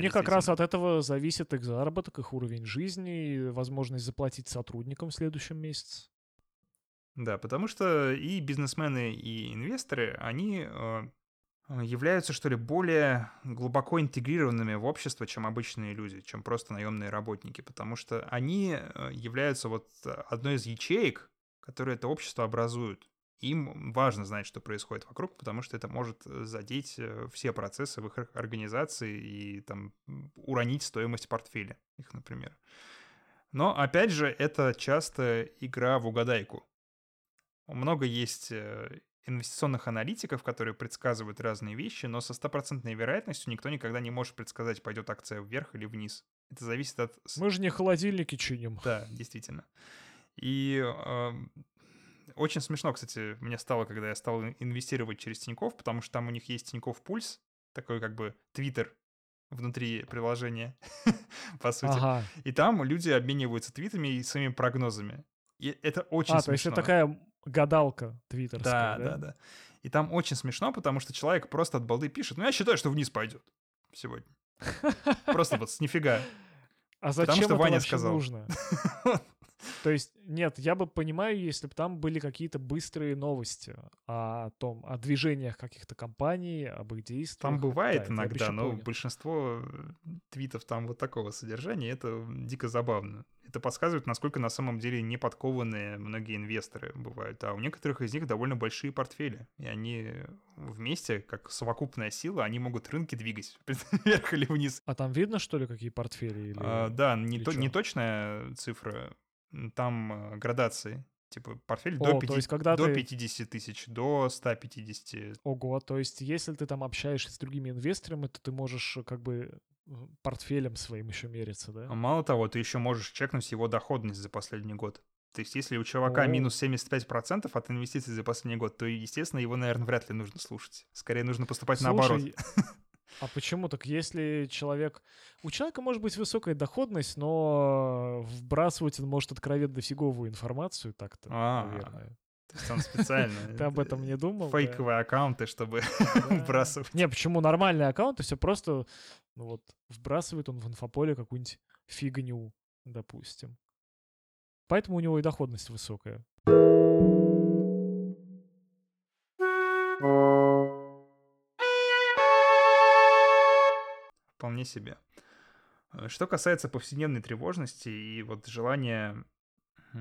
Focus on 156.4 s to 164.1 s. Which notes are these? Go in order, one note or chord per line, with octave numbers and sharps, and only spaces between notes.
E3 G#4 A#4 B4
F#3 D4
F#4
C#3 B5
B4
A4 C#5